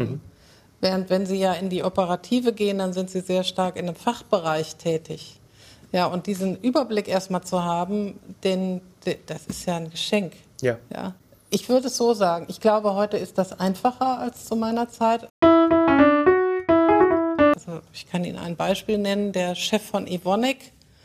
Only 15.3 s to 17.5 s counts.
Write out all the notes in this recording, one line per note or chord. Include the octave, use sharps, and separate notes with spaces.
E4
E4
C#4
D4
F#4
E4
G#4
F#4
E4
D4